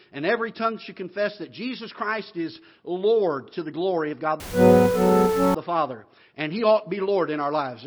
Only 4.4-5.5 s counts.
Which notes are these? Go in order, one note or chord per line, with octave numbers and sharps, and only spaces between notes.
G#2 F#3 B3 B4
G#2 F#3 B3 A4
F#3 C#4